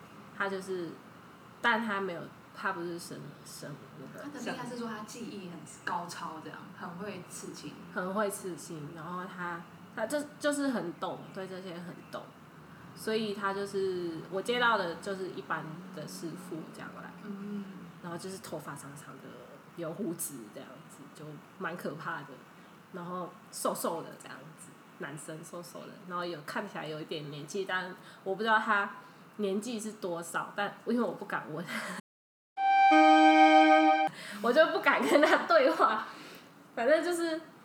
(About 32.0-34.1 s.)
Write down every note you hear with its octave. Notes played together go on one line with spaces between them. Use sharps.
G5
D#4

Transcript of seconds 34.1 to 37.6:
我就不敢跟他对话，反正就是